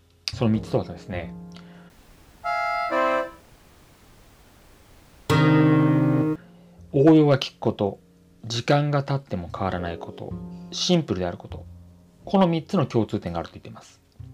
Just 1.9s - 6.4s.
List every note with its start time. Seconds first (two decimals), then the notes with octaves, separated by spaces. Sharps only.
2.45 E5 F5 G#5
2.91 C4 E4 C5 D5
5.30 C3 D#3 D4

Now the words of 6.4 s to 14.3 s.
応用が効くこと、時間が経っても変わらないこと、シンプルであること、この3つの共通点があると言っています。